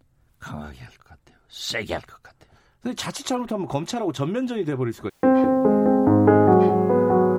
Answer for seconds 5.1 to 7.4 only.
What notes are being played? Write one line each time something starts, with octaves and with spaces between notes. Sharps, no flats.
C4
C4
G#3
C4
G#2
G#3
F#3
F#3
B3
F#3